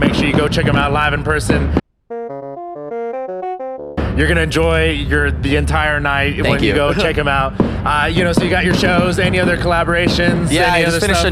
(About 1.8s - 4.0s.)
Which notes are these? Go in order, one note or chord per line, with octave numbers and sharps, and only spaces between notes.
A#3
C#3
C#3
F4
D3
A#3
C4
F#3
F#4
C4
D2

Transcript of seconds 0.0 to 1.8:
Make sure you go check him out live in person.